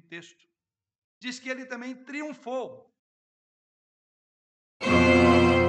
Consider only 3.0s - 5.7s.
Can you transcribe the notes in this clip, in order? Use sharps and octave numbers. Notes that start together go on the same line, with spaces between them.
F2 B2 C5